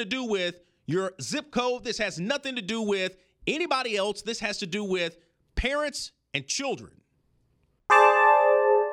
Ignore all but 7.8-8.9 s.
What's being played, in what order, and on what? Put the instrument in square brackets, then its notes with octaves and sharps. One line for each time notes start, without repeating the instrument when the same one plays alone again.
[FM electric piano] G#4 C5 D5 A5